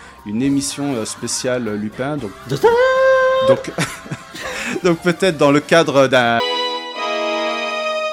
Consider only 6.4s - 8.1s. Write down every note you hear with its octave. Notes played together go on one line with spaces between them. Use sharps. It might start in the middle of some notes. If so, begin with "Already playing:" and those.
Already playing: B3 E4 G#4 B4 B5
A#3 E4 G#4 D#5 D#6